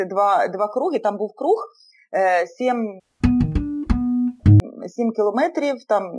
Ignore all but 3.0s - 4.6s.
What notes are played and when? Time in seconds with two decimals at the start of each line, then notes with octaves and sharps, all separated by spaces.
3.23 B3
3.40 D#3
3.55 D4
3.90 B3
4.46 G#2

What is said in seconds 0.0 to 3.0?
два два круги, там був круг, 7